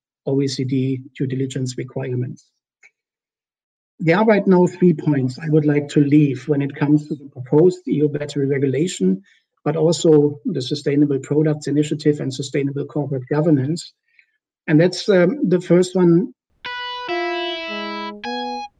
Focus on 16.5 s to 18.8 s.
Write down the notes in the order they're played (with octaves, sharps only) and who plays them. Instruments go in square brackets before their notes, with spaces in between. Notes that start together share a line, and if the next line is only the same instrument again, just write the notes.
[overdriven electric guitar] B4
[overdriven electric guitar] E4 [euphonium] F4
[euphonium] G#3
[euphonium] B3 [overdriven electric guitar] G#5